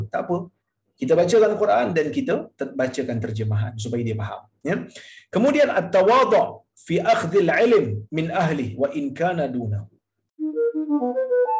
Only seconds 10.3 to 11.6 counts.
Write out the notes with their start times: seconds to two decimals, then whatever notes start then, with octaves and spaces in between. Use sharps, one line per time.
10.39 D#4
10.55 A#4
10.74 D#4
10.88 D4
11.00 B3
11.14 C5
11.29 B4
11.47 A5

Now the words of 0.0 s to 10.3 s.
Tak apa. Kita bacakan Quran dan kita bacakan terjemahan supaya dia faham. Ya. Kemudian at-tawadhu fi akhdhil ilm min ahli wa in kana duna.